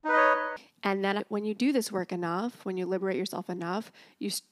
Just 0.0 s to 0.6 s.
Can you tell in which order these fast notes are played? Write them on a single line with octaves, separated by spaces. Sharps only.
D#4 B4 D#5 C#5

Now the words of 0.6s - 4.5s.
And then when you do this work enough, when you liberate yourself enough, you,